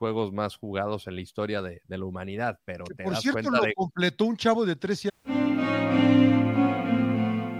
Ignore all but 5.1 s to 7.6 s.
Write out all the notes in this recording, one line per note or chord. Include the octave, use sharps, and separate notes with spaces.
A2 F3 C4 D4
C#4 D#4
C4 D4
B3 C#4
A#3 C4
A3 B3